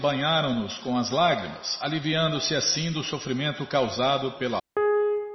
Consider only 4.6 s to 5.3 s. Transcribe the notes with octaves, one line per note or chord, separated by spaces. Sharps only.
G#4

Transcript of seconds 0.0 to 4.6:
banharam-nos com as lágrimas, aliviando-se assim do sofrimento causado pela